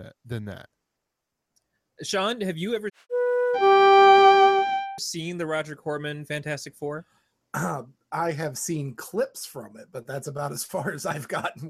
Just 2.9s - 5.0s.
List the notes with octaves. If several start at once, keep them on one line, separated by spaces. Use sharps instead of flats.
B4
G4 G5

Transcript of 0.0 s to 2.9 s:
that than that. Shawn, have you ever